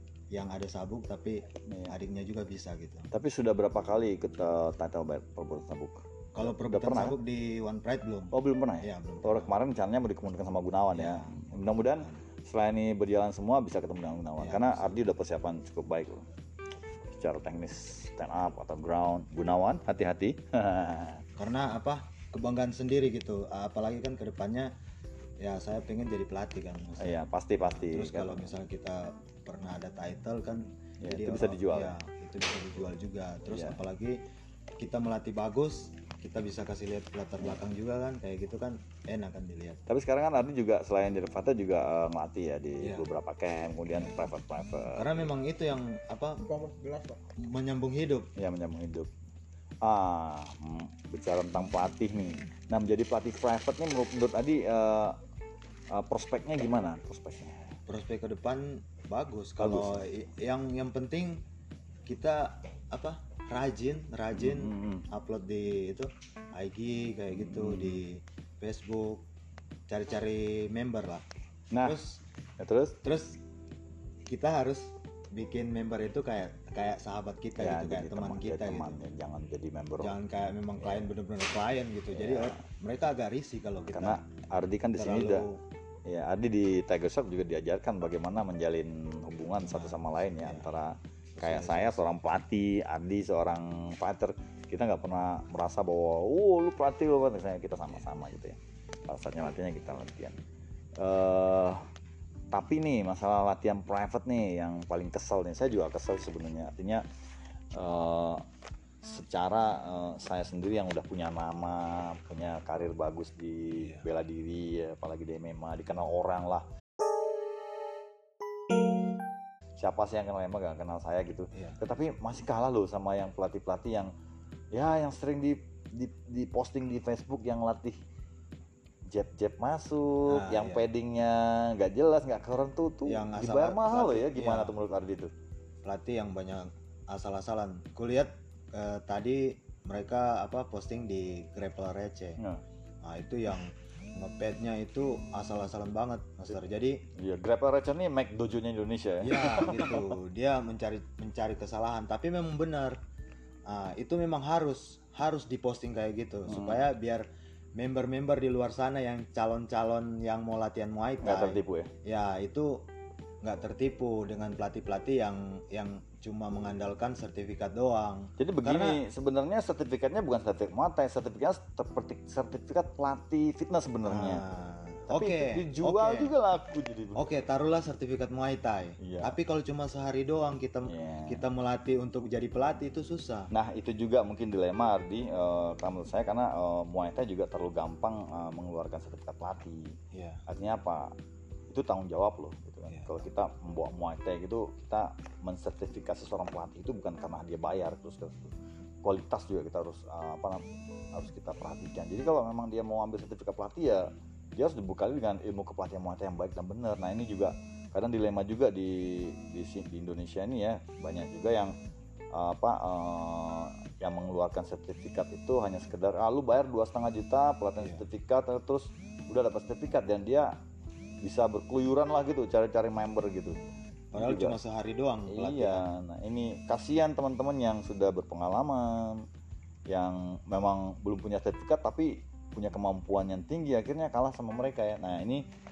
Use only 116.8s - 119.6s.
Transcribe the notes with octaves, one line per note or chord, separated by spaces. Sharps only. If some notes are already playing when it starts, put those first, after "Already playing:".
G#4 A4 D5 D#5 G#5 A5
G#4 B5
F#3 A3 A#4 F5
G5